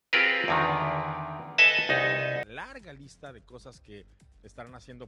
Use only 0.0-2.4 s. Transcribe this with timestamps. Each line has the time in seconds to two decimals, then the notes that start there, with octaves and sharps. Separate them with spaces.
0.13 C4 F4 G4 G#4 A#4 B4
0.48 E2 D3 D#3
1.58 A4 B4 D#5 E5 G#5 A5
1.89 C2 D#4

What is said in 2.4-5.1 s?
larga lista de cosas que estarán haciendo